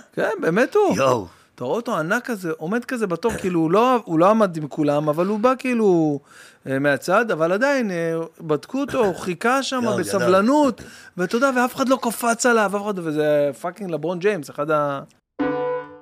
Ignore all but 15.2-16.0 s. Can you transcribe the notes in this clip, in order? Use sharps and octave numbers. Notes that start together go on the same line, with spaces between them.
D3 B4